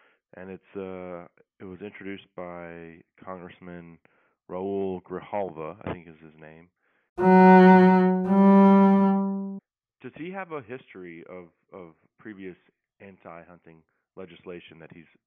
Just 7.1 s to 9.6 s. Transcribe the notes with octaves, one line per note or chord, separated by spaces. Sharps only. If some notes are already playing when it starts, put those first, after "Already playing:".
F#3
G3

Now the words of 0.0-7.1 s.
and it's uh it was introduced by Congressman Raul Grijalva, I think is his name.